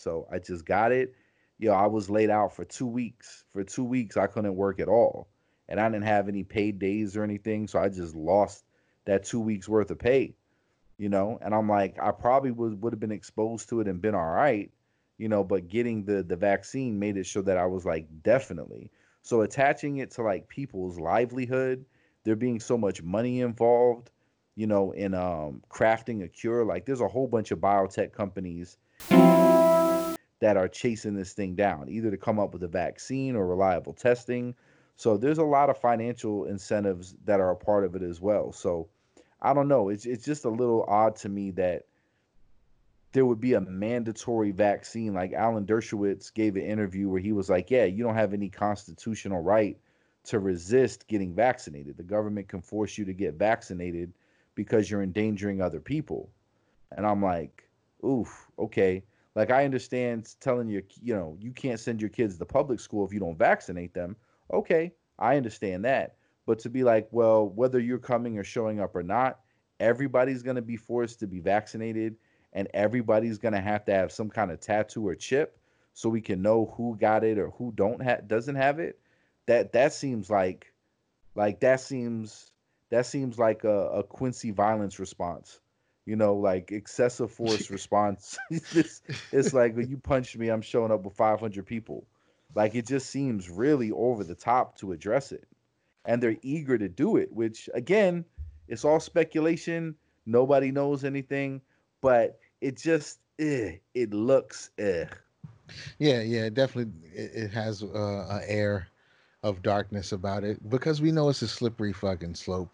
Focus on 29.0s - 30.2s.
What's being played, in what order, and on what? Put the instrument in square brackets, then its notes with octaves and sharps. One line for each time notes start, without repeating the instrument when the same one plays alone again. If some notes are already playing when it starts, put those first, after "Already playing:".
[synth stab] F3 F#3 C4 [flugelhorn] E4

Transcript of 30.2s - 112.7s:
that are chasing this thing down, either to come up with a vaccine or reliable testing. So there's a lot of financial incentives that are a part of it as well. So I don't know. It's it's just a little odd to me that there would be a mandatory vaccine. Like Alan Dershowitz gave an interview where he was like, "Yeah, you don't have any constitutional right to resist getting vaccinated. The government can force you to get vaccinated because you're endangering other people." And I'm like, "Oof, okay." Like I understand telling you, you know, you can't send your kids to public school if you don't vaccinate them. Okay, I understand that. But to be like, well, whether you're coming or showing up or not, everybody's going to be forced to be vaccinated and everybody's gonna have to have some kind of tattoo or chip so we can know who got it or who don't have doesn't have it. That that seems like like that seems that seems like a, a Quincy violence response. You know, like excessive force response. it's, it's like when you punch me, I'm showing up with 500 people. Like it just seems really over the top to address it. And they're eager to do it, which again, it's all speculation. Nobody knows anything, but it just eh, it looks eh. Yeah, yeah, definitely. It, it has uh, an air of darkness about it because we know it's a slippery fucking slope.